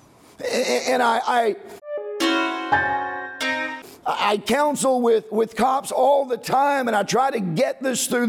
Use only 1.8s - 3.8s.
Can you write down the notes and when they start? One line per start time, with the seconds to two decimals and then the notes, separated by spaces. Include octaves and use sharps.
1.82 D5
1.98 G#4
2.20 C#4 E4 F#4 C5
2.72 G#5 G6 A6 A#6
3.41 C4 D#4 A#5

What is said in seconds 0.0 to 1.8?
And I, I,